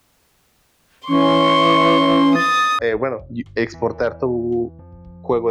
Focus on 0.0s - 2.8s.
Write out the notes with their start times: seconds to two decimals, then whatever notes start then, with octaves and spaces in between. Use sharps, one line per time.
1.08 E3 C#4 C6 C#6
2.36 D#6 A6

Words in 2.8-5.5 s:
eh, bueno, exportar tu juego